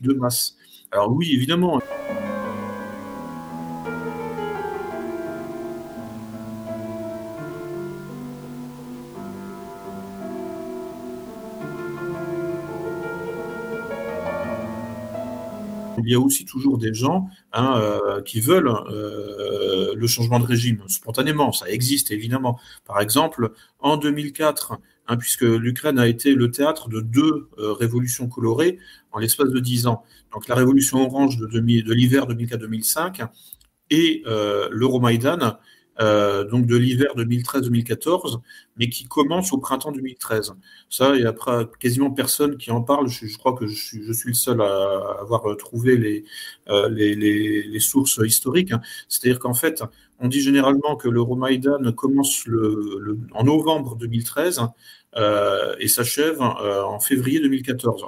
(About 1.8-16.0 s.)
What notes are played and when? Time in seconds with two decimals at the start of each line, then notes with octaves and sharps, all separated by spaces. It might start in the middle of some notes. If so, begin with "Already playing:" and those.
Already playing: C#4 C#5
1.91 D5
2.09 G#2 C#5
2.26 C5
2.43 G#2 B4
2.80 C#4
3.14 E2
3.49 E2
3.84 E2 A#4
4.03 A4
4.20 E2 A4
4.38 G#4
4.55 F#3 G4
4.74 F4
4.91 A#3 E4
5.26 C#3 F4
5.62 C#3
5.96 A2
6.33 A2
6.67 A2 E4
7.02 D#4
7.37 D3 F4
7.73 G3
8.09 B3
8.44 B3
8.78 B3
9.14 G2
9.49 G3
9.85 G2
10.20 B2 E4
10.55 B2
10.91 B2
11.26 A3
11.61 D3 F4
11.78 F4
11.97 F3 F4
12.14 E4
12.31 F3
12.49 F4
12.68 F#2 A4
12.84 A#4
13.02 F3 A#4
13.26 A#4
13.37 A3
13.50 A#4
13.72 A3 A#4
13.91 C#5
14.08 F2 D#5
14.26 D5
14.43 A2 D#5
14.78 A2
15.14 B3 E5
15.50 G#3